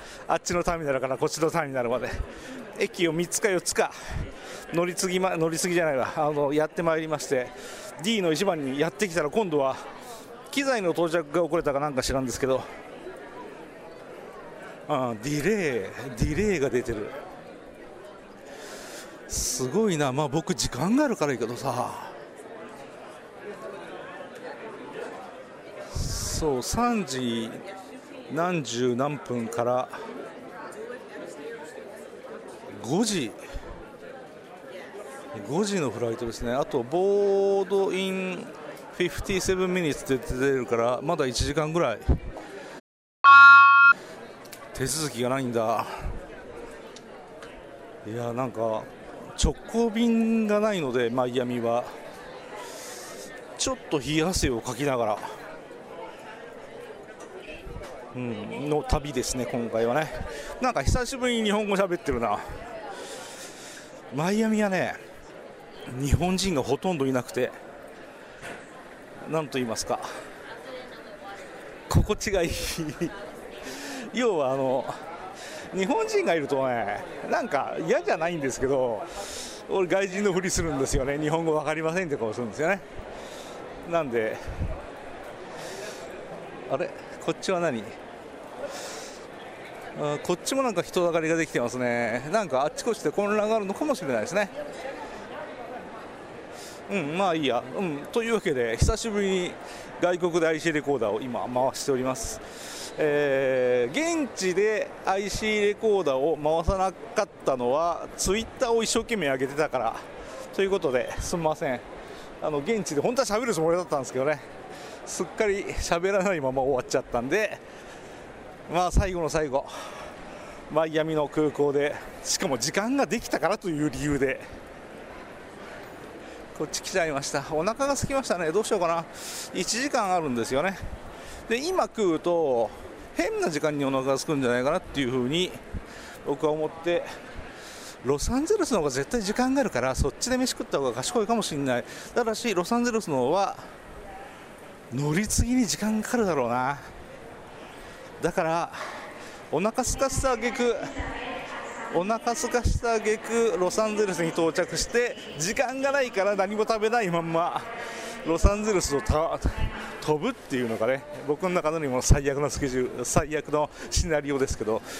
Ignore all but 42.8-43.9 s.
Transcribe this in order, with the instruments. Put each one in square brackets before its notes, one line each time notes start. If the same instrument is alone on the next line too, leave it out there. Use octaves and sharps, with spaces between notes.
[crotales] C#6 F6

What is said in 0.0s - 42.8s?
あっちのターミナルからこっちのターミナルまで。駅を3つか4つか 乗り継ぎ、ま、乗り継ぎじゃないわ。あのやってまいりまして。D の1番にやってきたら今度は 機材の到着が遅れたかなんか知らんですけど。あディレイディレイが出てる。すごいな。まあ僕時間があるからいいけどさ。そう3時 何十何分から 5時 5時のフライトですね、あとボードイン 57ミニッツって出てるからまだ1時間ぐらい。